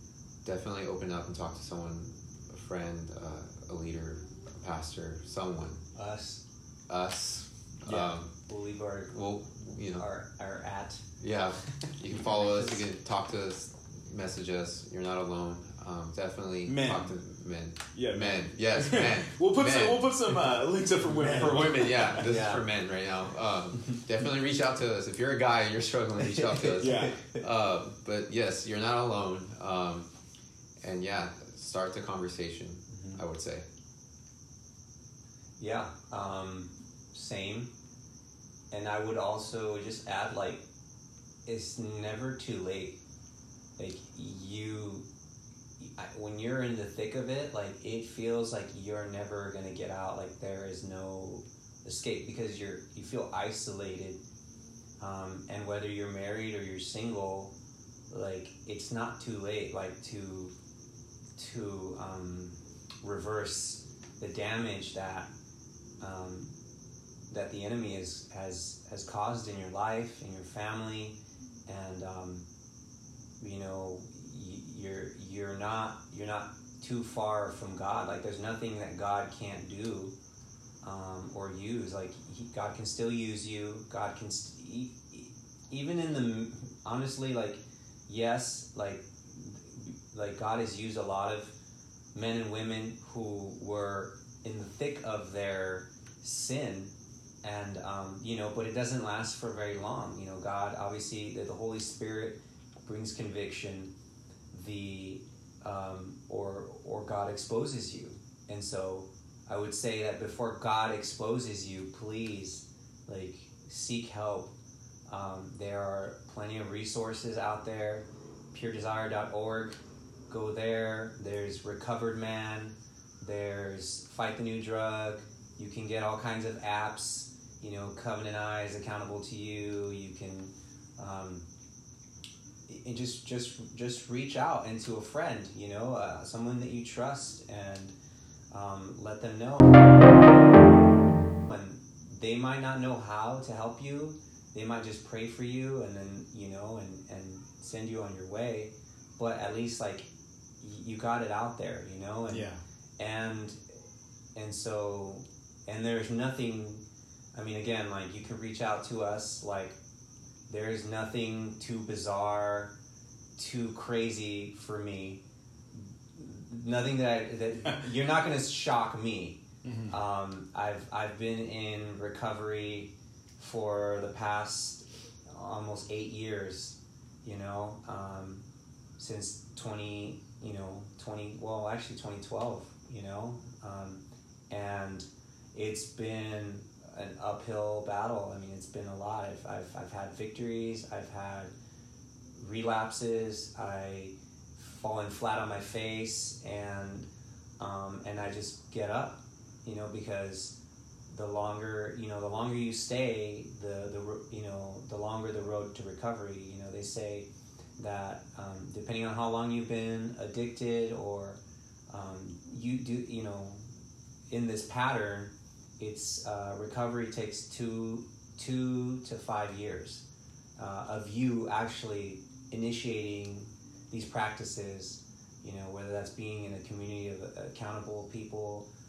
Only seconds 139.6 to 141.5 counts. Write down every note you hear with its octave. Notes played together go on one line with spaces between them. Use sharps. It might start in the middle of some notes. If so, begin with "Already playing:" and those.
Already playing: F2 C3 F3 C4 D#4
D5 F5
D3 F3 C4 D#4 C5 D#5
D#5
A#4 D5
F2 D#3 A3 G4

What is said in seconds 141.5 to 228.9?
And they might not know how to help you. They might just pray for you and then you know and and send you on your way. But at least like you got it out there you know and yeah. and and so and there's nothing i mean again like you can reach out to us like there's nothing too bizarre too crazy for me nothing that I, that you're not going to shock me Mhm. um, I've I've been in recovery for the past almost eight years, you know, um, since twenty, you know, twenty. Well, actually, twenty twelve, you know, um, and it's been an uphill battle. I mean, it's been a lot. I've I've, I've had victories. I've had relapses. I fallen flat on my face and um, and I just get up you know because the longer you know the longer you stay the the you know the longer the road to recovery you know they say that um, depending on how long you've been addicted or um, you do you know in this pattern it's uh, recovery takes two two to five years uh, of you actually initiating these practices you know whether that's being in a community of accountable people